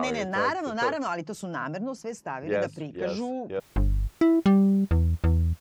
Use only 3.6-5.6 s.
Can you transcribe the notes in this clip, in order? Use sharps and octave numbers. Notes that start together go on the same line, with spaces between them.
G1
E4
G3
E2
E2